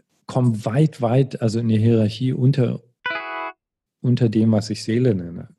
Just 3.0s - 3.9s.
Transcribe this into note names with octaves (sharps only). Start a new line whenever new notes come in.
E4 F#4 G#4 B4